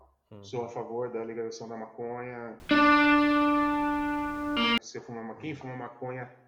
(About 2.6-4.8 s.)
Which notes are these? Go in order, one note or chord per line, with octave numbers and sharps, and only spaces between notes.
D4
A#3